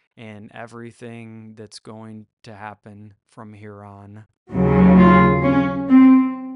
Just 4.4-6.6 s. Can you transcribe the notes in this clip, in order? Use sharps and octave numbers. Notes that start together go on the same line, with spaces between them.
D#2 C#3 F#3
F4
C#4
C4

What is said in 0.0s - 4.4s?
and everything that's going to happen from here on.